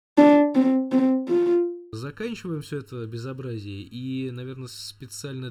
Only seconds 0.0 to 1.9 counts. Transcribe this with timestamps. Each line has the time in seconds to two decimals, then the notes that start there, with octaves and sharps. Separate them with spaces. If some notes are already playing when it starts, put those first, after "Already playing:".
0.18 D4
0.55 C4
0.92 C4
1.28 F4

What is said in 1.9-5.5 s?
заканчиваем все это безобразие. И, наверное, специально